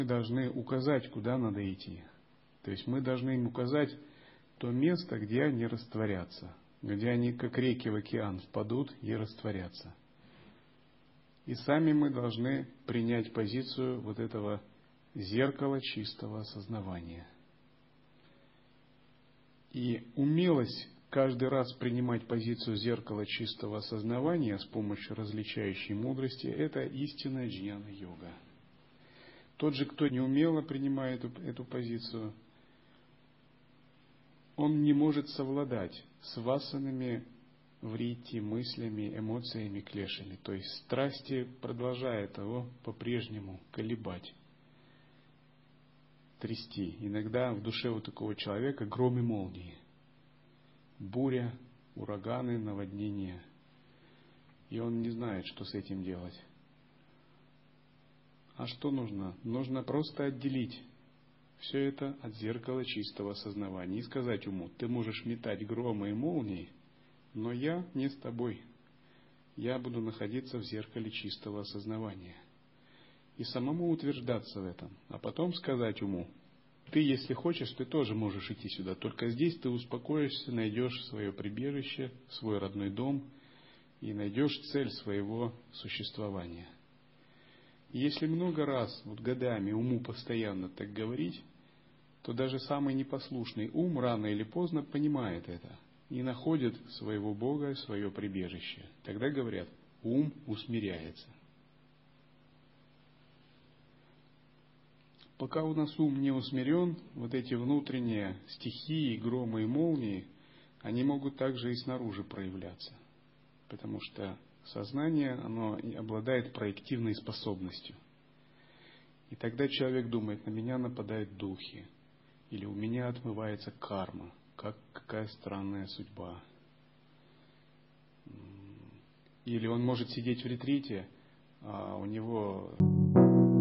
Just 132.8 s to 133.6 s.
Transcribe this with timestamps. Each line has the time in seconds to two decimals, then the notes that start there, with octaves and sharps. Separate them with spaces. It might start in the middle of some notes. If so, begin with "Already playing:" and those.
Already playing: G2 D3 F#3
133.15 B2 F#3 B3 E4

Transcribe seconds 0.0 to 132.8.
должны указать, куда надо идти. То есть мы должны им указать, то место, где они растворятся, где они как реки в океан впадут и растворятся. И сами мы должны принять позицию вот этого зеркала чистого осознавания. И умелость каждый раз принимать позицию зеркала чистого осознавания с помощью различающей мудрости– это истинная джьяна-йога. Тот же, кто неумело принимает эту, эту позицию, он не может совладать с васанами, врити, мыслями, эмоциями, клешами. То есть страсти продолжают его по-прежнему колебать, трясти. Иногда в душе у такого человека гром и молнии, буря, ураганы, наводнения. И он не знает, что с этим делать. А что нужно? Нужно просто отделить все это от зеркала чистого сознания и сказать уму, ты можешь метать громы и молнии, но я не с тобой. Я буду находиться в зеркале чистого осознавания. И самому утверждаться в этом, а потом сказать уму, ты, если хочешь, ты тоже можешь идти сюда, только здесь ты успокоишься, найдешь свое прибежище, свой родной дом и найдешь цель своего существования. Если много раз, вот годами уму постоянно так говорить, то даже самый непослушный ум рано или поздно понимает это и находит своего Бога, свое прибежище. Тогда говорят, ум усмиряется. Пока у нас ум не усмирен, вот эти внутренние стихии, громы и молнии, они могут также и снаружи проявляться. Потому что сознание, оно обладает проективной способностью. И тогда человек думает, на меня нападают духи, или у меня отмывается карма, как какая странная судьба. Или он может сидеть в ретрите, а у него